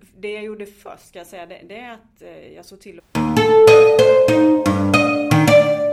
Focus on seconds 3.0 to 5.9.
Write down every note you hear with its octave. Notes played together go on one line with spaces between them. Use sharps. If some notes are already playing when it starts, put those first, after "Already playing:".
D#2
A4
D#5
C5
D#4
G2
D#5
D#3
D5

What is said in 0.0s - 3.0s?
Det jag gjorde först, ska jag säga, det, det, är att eh, jag såg till